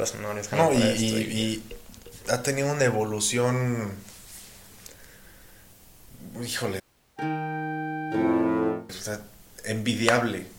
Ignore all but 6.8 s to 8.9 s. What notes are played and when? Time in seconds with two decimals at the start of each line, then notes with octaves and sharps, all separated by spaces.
7.19 D#3 A#4 G5
8.12 F2 A2 A3 E4 A#4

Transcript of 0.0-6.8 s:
las zanahorias jalan No, y, para esto. y- y- y ha tenido una evolución, híjole,